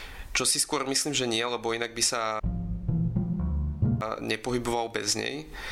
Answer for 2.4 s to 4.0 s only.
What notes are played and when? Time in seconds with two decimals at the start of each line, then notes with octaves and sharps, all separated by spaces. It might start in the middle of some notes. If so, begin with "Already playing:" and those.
2.44 G#1 F3
2.88 A#2 E3 F3
3.16 F3 G3
3.39 D2
3.82 A2 C3 G#3 A#3